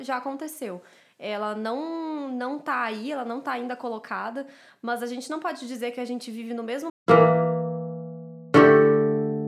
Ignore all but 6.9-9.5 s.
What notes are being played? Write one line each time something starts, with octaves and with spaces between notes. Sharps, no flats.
E3 A#3 E4
D3 A3 E4 G4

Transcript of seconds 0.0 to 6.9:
já aconteceu. Ela não não tá aí, ela não tá ainda colocada, mas a gente não pode dizer que a gente vive no mesmo